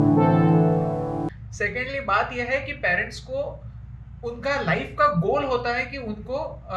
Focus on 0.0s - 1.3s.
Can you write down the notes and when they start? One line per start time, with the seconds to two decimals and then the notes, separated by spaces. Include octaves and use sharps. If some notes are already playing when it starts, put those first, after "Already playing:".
Already playing: A2 D3 E3
0.17 C4 A4
0.50 E3